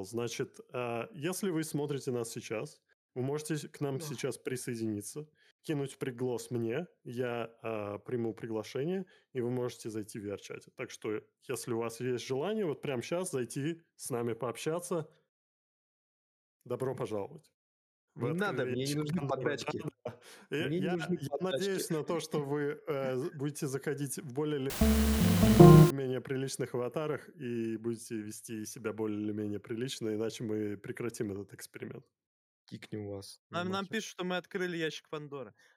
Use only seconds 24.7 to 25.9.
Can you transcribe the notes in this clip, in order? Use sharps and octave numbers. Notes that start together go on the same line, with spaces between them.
C#2 A3
G2 F3
B1 A2 G#3 A3
D#3 F#3 F4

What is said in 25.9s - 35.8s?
менее приличных аватарах и будете вести себя более или менее прилично, иначе мы прекратим этот эксперимент. Кикнем вас. Нам, нам пишут, что мы открыли ящик Пандоры.